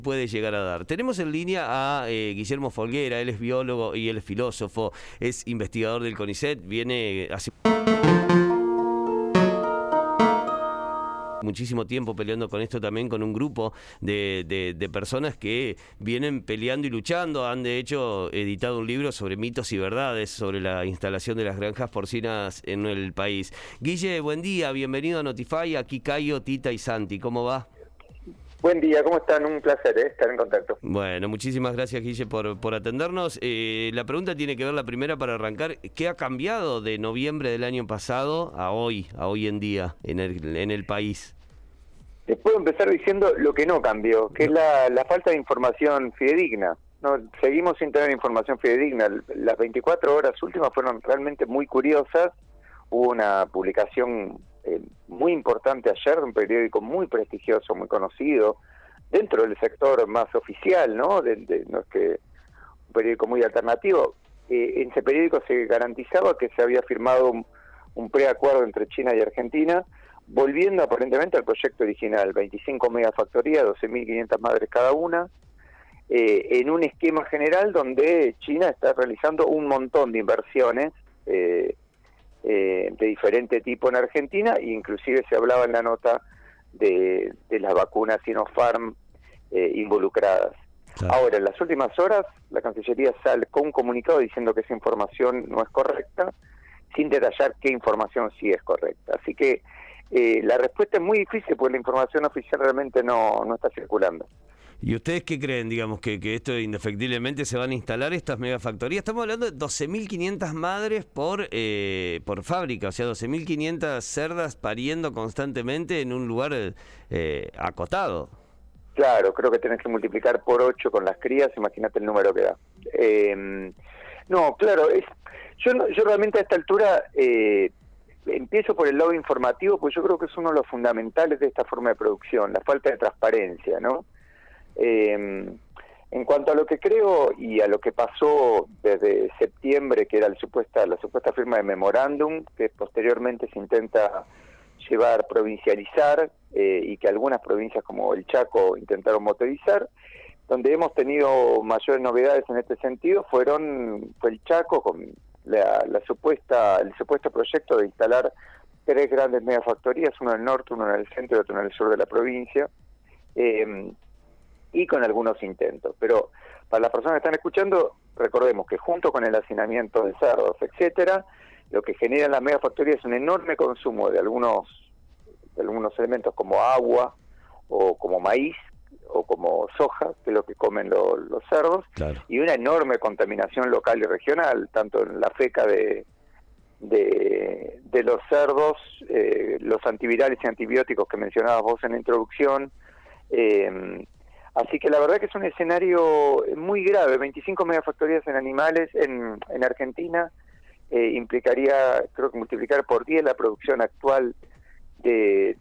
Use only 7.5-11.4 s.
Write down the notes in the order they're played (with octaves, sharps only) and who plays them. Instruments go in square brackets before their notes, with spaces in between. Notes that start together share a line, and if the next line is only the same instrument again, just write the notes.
[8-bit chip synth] A3 [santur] A#3
[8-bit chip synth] A3
[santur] A4
[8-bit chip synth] D#3
F3
[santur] F4
[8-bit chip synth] F3
[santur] A#3
A#3
A4
[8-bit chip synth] F#3 [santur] D#5
[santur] A#4
D#4
[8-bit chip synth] A3 [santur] A#3
[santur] D#5